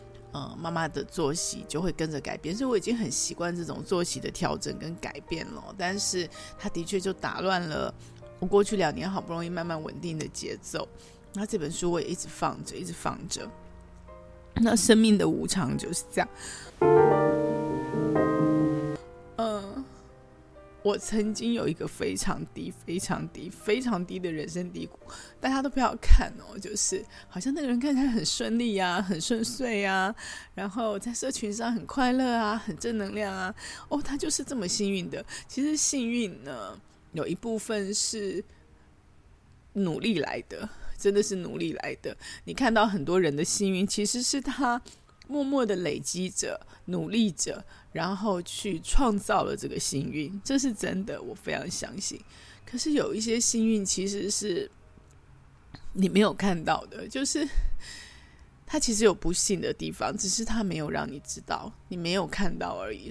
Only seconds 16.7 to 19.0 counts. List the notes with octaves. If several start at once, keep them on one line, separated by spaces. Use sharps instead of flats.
D3 F4 A4
G4 A#4
A3 D#4
A#4 D5
D3
A3 D#4
C3
D#3 A3 D#4
C3 C5 D#5
D#3 A3 D#4
D3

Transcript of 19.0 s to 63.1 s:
嗯，我曾经有一个非常低、非常低、非常低的人生低谷，大家都不要看哦，就是好像那个人看起来很顺利啊，很顺遂啊，然后在社群上很快乐啊，很正能量啊，哦，他就是这么幸运的。其实幸运呢，有一部分是努力来的，真的是努力来的。你看到很多人的幸运，其实是他。默默的累积着，努力着，然后去创造了这个幸运，这是真的，我非常相信。可是有一些幸运其实是你没有看到的，就是他其实有不幸的地方，只是他没有让你知道，你没有看到而已。